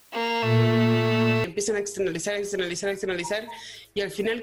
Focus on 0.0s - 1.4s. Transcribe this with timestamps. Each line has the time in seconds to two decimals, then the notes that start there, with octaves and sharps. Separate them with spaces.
0.13 A#3
0.41 A#2 A3
0.69 A#2